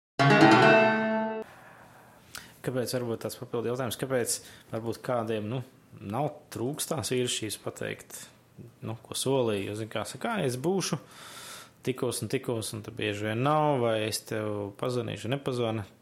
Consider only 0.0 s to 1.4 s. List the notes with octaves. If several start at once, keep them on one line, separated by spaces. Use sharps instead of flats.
C#3
G#3
A2
B2
A3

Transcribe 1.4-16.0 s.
Kāpēc varbūt tāds papildu jautājums, kāpēc varbūt kādiem nu, nav trūkstās vīrišķības pateikt, nu, ko solīju, jo, zin kā, saka, es būšu tikos un tikos, un tad bieži vien nav, vai es tev pazvanīšu, nepazvanu.